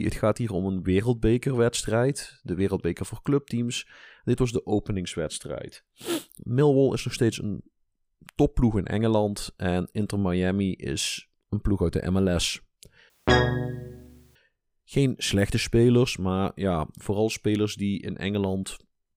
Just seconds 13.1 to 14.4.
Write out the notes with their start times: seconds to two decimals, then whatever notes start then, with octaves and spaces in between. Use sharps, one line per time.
13.28 D2 B2 G#6 A#6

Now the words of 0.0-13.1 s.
Het gaat hier om een wereldbekerwedstrijd. De wereldbeker voor clubteams. Dit was de openingswedstrijd. Millwall is nog steeds een topploeg in Engeland. En Inter Miami is een ploeg uit de MLS.